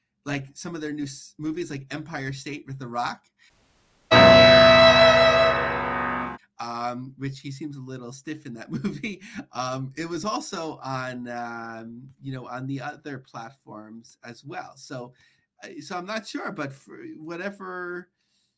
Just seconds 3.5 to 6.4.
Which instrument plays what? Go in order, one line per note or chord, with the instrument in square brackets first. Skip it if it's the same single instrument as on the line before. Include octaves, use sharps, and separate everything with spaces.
[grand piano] C#2 F#2 B2 [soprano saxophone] E5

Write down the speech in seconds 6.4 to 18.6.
um, which he seems a little stiff in that movie. Um, it was also on, um, you know, on the other platforms as well. So, uh, so I'm not sure, but for whatever,